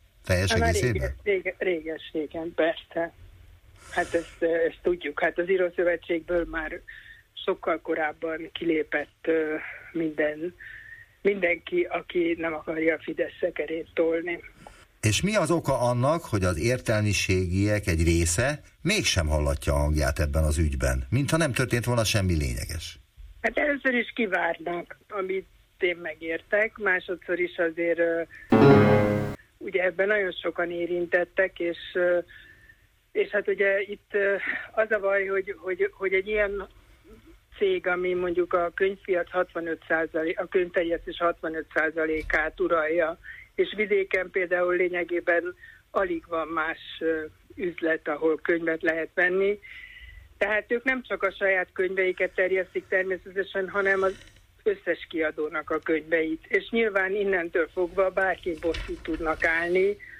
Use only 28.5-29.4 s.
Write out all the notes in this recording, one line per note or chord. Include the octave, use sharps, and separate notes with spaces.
A2
C#3
G#2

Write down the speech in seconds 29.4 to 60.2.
ugye ebben nagyon sokan érintettek, és és hát ugye itt az a baj, hogy, hogy, hogy egy ilyen cég, ami mondjuk a könyvpiac 65% a könyvterjesztés 65%-át uralja, és vidéken például lényegében alig van más üzlet, ahol könyvet lehet venni. Tehát ők nem csak a saját könyveiket terjesztik természetesen, hanem az összes kiadónak a könyveit. És nyilván innentől fogva bárki bosszút tudnak állni,